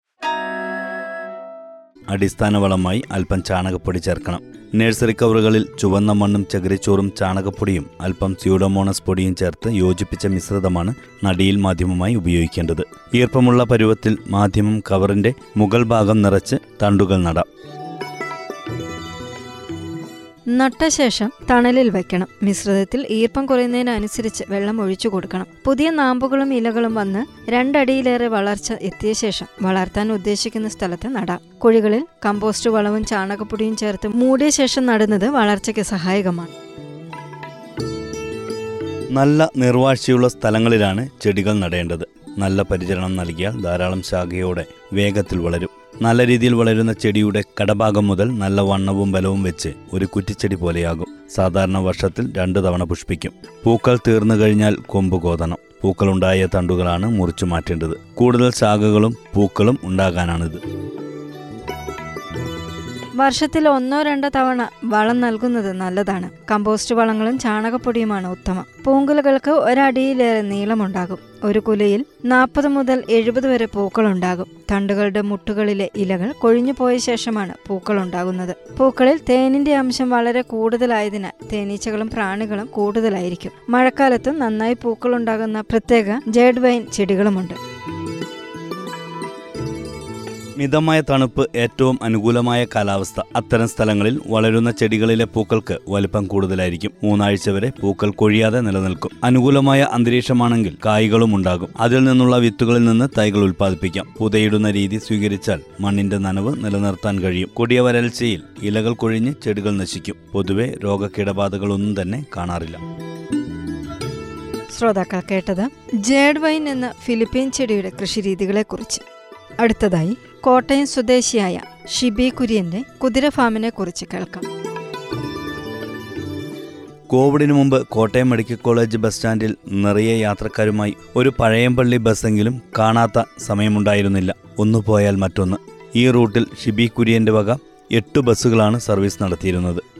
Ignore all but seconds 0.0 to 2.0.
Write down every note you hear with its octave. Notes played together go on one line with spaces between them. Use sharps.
G3 C4 D#4 F#4 E5 A#5 G#6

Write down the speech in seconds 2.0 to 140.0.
അടിസ്ഥാന വളമായി അല്പം ചാണകപ്പൊടി ചേർക്കണം. നഴ്സറി കവറുകളിൽ ചുവന്ന മണ്ണും ചകിരിച്ചോറും ചാണകപ്പൊടിയും അല്പം സ്യൂഡോമോണസ് പൊടിയും ചേർത്ത് യോജിപ്പിച്ച മിശ്രിതമാണ് നടിയിൽ മാധ്യമമായി ഉപയോഗിക്കേണ്ടത്. ഈർപ്പമുള്ള പരുവത്തിൽ മാധ്യമം കവറിന്റെ മുകൾ ഭാഗം നിറച്ച് തണ്ടുകൾ നടാം. നട്ട ശേഷം തണലിൽ വയ്ക്കണം മിശ്രിതത്തിൽ ഈർപ്പം കുറയുന്നതിനനുസരിച്ച് വെള്ളം ഒഴിച്ചു കൊടുക്കണം. പുതിയ നാമ്പുകളും ഇലകളും വന്ന് രണ്ടടിയിലേറെ വളർച്ച എത്തിയ ശേഷം വളർത്താൻ ഉദ്ദേശിക്കുന്ന സ്ഥലത്ത് നടാം. കുഴികളിൽ കമ്പോസ്റ്റ് വളവും ചാണകപ്പൊടിയും ചേർത്ത് മൂടിയ ശേഷം നടുന്നത് വളർച്ചയ്ക്ക് സഹായകമാണ്. നല്ല നിർവാഴ്ചയുള്ള സ്ഥലങ്ങളിലാണ് ചെടികൾ നടേണ്ടത്. നല്ല പരിചരണം നൽകിയാൽ ധാരാളം ശാഖയോടെ വേഗത്തിൽ വളരും. നല്ല രീതിയിൽ വളരുന്ന ചെടിയുടെ കടഭാഗം മുതൽ നല്ല വണ്ണവും ബലവും വെച്ച് ഒരു കുറ്റിച്ചെടി പോലെയാകും. സാധാരണ വർഷത്തിൽ രണ്ടു തവണ പുഷ്പിക്കും. പൂക്കൾ തീർന്നു കഴിഞ്ഞാൽ കൊമ്പ് കോതണം. പൂക്കളുണ്ടായ തണ്ടുകളാണ് മുറിച്ചു മാറ്റേണ്ടത്. കൂടുതൽ ശാഖകളും പൂക്കളും ഉണ്ടാകാനാണിത്. വർഷത്തിൽ ഒന്നോ രണ്ടോ തവണ വളം നൽകുന്നത് നല്ലതാണ്. കമ്പോസ്റ്റ് വളങ്ങളും ചാണകപ്പൊടിയുമാണ് ഉത്തമം. പൂങ്കുലകൾക്ക് ഒരടിയിലേറെ നീളമുണ്ടാകും. ഒരു കുലയിൽ നാൽപ്പത് മുതൽ എഴുപത് വരെ പൂക്കളുണ്ടാകും. തണ്ടുകളുടെ മുട്ടുകളിലെ ഇലകൾ കൊഴിഞ്ഞു പോയ ശേഷമാണ് പൂക്കൾ ഉണ്ടാകുന്നത് പൂക്കളിൽ തേനിന്റെ അംശം വളരെ കൂടുതലായതിനാൽ തേനീച്ചകളും പ്രാണികളും കൂടുതലായിരിക്കും. മഴക്കാലത്തും നന്നായി പൂക്കളുണ്ടാകുന്ന പ്രത്യേക ജേഡ് വൈൻ ചെടികളുമുണ്ട്. മിതമായ തണുപ്പ് ഏറ്റവും അനുകൂലമായ കാലാവസ്ഥ. അത്തരം സ്ഥലങ്ങളിൽ വളരുന്ന ചെടികളിലെ പൂക്കൾക്ക് വലിപ്പം കൂടുതലായിരിക്കും. മൂന്നാഴ്ച വരെ പൂക്കൾ കൊഴിയാതെ നിലനിൽക്കും. അനുകൂലമായ അന്തരീക്ഷമാണെങ്കിൽ കായ്കളും ഉണ്ടാകും. അതിൽ നിന്നുള്ള വിത്തുകളിൽ നിന്ന് തൈകൾ ഉൽപ്പാദിപ്പിക്കാം. പുതയിടുന്ന രീതി സ്വീകരിച്ചാൽ മണ്ണിന്റെ നനവ് നിലനിർത്താൻ കഴിയും. കൊടിയ വരൾച്ചയിൽ ഇലകൾ കൊഴിഞ്ഞ് ചെടികൾ നശിക്കും. പൊതുവെ രോഗകീടബാധകളൊന്നും തന്നെ കാണാറില്ല. ശ്രോതാക്കൾ കേട്ടത് ജേഡ് വൈൻ എന്ന ഫിലിപ്പീൻ ചെടിയുടെ കൃഷിരീതികളെക്കുറിച്ച്. അടുത്തതായി കോട്ടയം സ്വദേശിയായ ഷിബി കുര്യന്റെ കുതിര ഫാമിനെ കുറിച്ച് കേൾക്കാം. കോവിഡിന് മുമ്പ് കോട്ടയം മെഡിക്കൽ കോളേജ് ബസ് സ്റ്റാൻഡിൽ നിറയെ യാത്രക്കാരുമായി ഒരു പഴയമ്പള്ളി ബസ്സെങ്കിലും കാണാത്ത സമയമുണ്ടായിരുന്നില്ല. ഒന്നു പോയാൽ മറ്റൊന്ന്. ഈ റൂട്ടിൽ ഷിബി കുര്യന്റെ വക എട്ട് ബസ്സുകളാണ് സർവീസ് നടത്തിയിരുന്നത്.